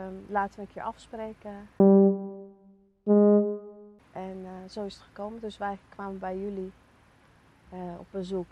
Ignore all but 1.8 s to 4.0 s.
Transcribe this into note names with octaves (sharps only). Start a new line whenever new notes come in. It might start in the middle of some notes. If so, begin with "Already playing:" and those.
Already playing: G3
G#3